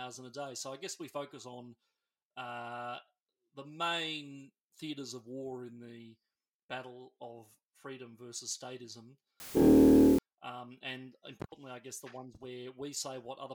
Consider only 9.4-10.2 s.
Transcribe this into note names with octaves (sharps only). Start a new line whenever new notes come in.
D#1